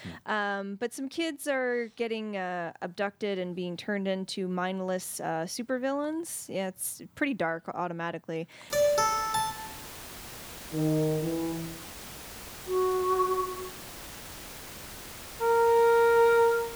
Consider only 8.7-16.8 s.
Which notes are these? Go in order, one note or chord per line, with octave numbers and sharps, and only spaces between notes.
D5
A4
A5
D#3
E3
F#4
A#4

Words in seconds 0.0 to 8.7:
Um, but some kids are getting uh, abducted and being turned into mindless uh, supervillains. Yeah, it's pretty dark automatically.